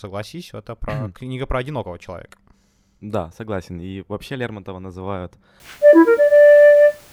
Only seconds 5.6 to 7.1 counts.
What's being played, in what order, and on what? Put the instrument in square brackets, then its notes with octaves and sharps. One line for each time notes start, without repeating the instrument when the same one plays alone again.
[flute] D5
E4
A#4
D5
D5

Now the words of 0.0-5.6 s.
согласись, это про книга про одинокого человека. Да, согласен. И вообще Лермонтова называют